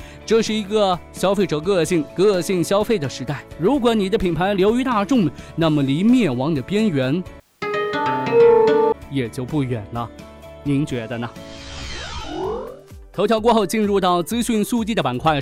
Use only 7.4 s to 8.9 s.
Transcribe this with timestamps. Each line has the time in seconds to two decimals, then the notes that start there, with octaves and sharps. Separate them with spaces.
7.62 G#4
7.74 D#5
7.93 D4
8.06 C3
8.26 A#3
8.40 A3
8.67 D4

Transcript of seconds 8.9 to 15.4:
也就不远了。您觉得呢？头条过后，进入到资讯速递的板块。